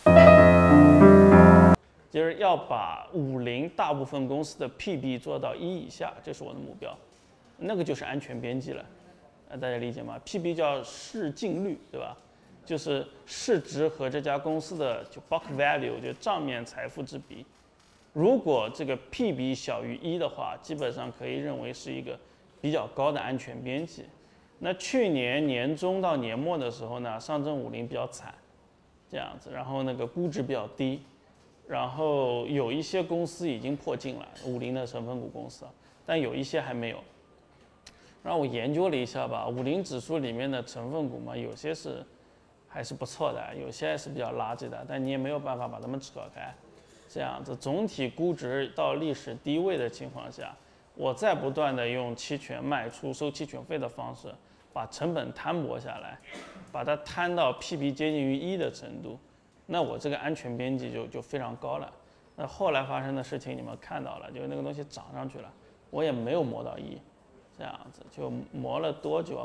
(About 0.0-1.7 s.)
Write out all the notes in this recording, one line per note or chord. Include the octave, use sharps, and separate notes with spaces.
F2 D#5
E5
D#5
F2
D3
G3
F2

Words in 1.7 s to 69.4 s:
就是要把五零大部分公司的 PB 做到一以下，这是我的目标，那个就是安全边际了，呃，大家理解吗？PB 叫市净率，对吧？就是市值和这家公司的就 book value 就账面财富之比，如果这个 PB 小于一的话，基本上可以认为是一个。比较高的安全边际，那去年年中到年末的时候呢，上证五零比较惨，这样子，然后那个估值比较低，然后有一些公司已经破净了，五零的成分股公司，但有一些还没有。让我研究了一下吧，五零指数里面的成分股嘛，有些是还是不错的，有些是比较垃圾的，但你也没有办法把它们扯开，这样子，总体估值到历史低位的情况下。我在不断的用期权卖出收期权费的方式，把成本摊薄下来，把它摊到 PB 接近于一的程度，那我这个安全边际就就非常高了。那后来发生的事情你们看到了，就是那个东西涨上去了，我也没有磨到一，这样子就磨了多久啊？